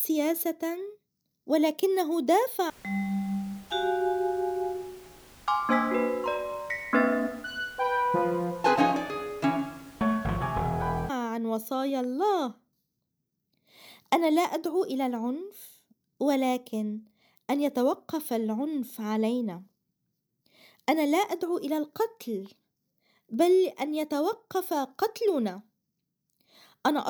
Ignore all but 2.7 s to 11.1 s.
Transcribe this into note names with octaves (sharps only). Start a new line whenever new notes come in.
G3
F#4 G4 F5 G#5
G#5 C6 D6 F6
A#3 D4 C5 G#5 E6 B6
F#4 B4
D5 A#5 C6
A#6 B6 C#7
A#3 C4 D4 B4 E5 A6
F#6
B4 G5
F3
C4 G#4 B4 C5 G#5 A5
F3 C#4 D#4 G#5
D5
G#4
E3 C#4
A3 C#5 F#5
G#1 F3
C3 F#5 G#5 D6
E1
F#5 G5 B5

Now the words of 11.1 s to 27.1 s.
عن وصايا الله. أنا لا أدعو إلى العنف ولكن أن يتوقف العنف علينا. أنا لا أدعو إلى القتل بل أن يتوقف قتلنا. أنا